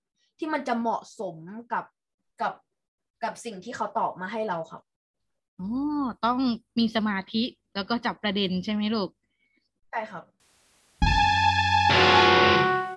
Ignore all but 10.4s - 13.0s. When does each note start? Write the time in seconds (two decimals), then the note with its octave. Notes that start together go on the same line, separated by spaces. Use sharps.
11.02 F#2 G#5 A5
11.90 C#2 F3 F#4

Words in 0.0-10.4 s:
ที่มันจะเหมาะสมกับกับกับสิ่งที่เขาตอบมาให้เราครับอ๋อต้องมีสมาธิแล้วก็จับประเด็นใช่ไหมลูกใช่ครับ